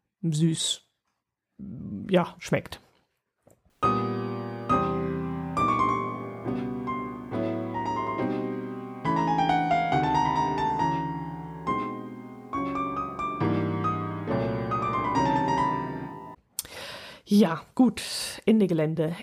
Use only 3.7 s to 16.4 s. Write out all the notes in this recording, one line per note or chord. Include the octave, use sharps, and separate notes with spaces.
A#2 G3 B3 D#6
E2 C3 E3 G3 C4 D#6
A#2 G3 B3 D#4 D6
C#6
C6
C#6
C#2 B2 G3 B3
C6
A2 F#3 B3 E4
A#5
A#5
C6
C6
B2 G3 C4 D#4
C#3 E3 A3 B5
A#5
G#5
G5
F#5
F5
D2 C3 D#3 F#5
A5
A#5
B5
A#5
A5
D2 C#3 E3 A#5
B2 G#3 C4 D#4 C6
C#2 C#3 F#3 C#6
D6
D#6
D6
G#2 E3 G3 A#3 D4
D#6
C2 A#2 F#3 A3
D#6
D6
C6
B5
C#2 C3 D#3 F#3 A#5
A5
A5
A#5
B5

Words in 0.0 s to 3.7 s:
süß ja, schmeckt.